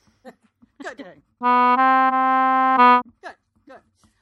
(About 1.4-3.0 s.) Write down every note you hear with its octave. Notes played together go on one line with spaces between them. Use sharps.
B3
C4
C4
B3